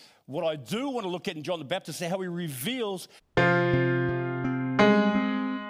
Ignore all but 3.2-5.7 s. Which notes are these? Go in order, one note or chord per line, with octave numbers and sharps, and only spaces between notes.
C3 F3 F4
C3
C3
C4
G3 G#3 G#4
C4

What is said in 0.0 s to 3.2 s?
What I do want to look at in John the Baptist is how he reveals